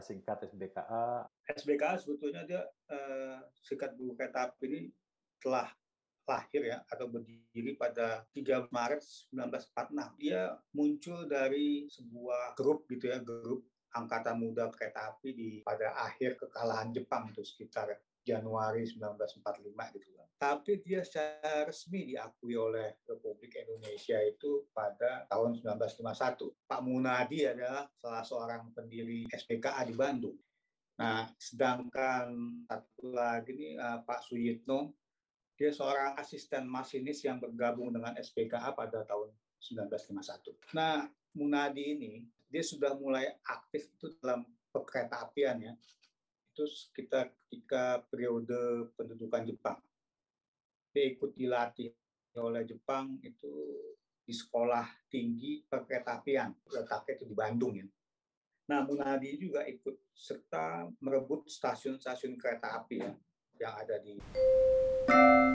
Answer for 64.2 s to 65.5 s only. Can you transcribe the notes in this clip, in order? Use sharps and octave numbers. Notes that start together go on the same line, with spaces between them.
C5
C4 D5 F5 F#5 E6 C7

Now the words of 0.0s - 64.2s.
singkat SBKA. SBKA sebetulnya dia uh, singkat buku kereta api ini telah lahir ya atau berdiri pada 3 Maret 1946. Dia muncul dari sebuah grup gitu ya, grup angkatan muda kereta api di pada akhir kekalahan Jepang itu sekitar Januari 1945 gitu kan. Tapi dia secara resmi diakui oleh Republik Indonesia itu pada tahun 1951. Pak Munadi adalah salah seorang pendiri SPKA di Bandung. Nah, sedangkan satu lagi nih eh, Pak Suyitno dia seorang asisten masinis yang bergabung dengan SPKA pada tahun 1951. Nah, Munadi ini dia sudah mulai aktif itu dalam perkereta apian ya. Itu sekitar ketika periode pendudukan Jepang. Dia ikut dilatih oleh Jepang itu di sekolah tinggi perkereta apian. Letaknya itu di Bandung ya. Nah, Munadi juga ikut serta merebut stasiun-stasiun kereta api ya yang ada di